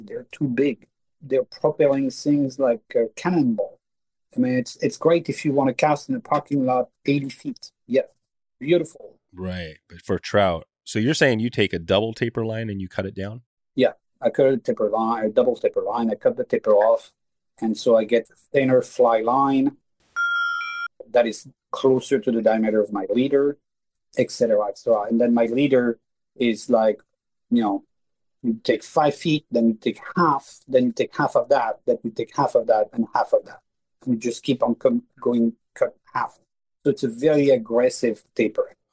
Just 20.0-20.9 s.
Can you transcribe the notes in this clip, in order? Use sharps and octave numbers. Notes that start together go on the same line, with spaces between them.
F6
E6
D7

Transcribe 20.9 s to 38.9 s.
that is closer to the diameter of my leader, etc., etc. And then my leader is like, you know, you take five feet, then you take half, then you take half of that, then you take half of that, and half of that. And you just keep on com- going, cut half. So it's a very aggressive taper.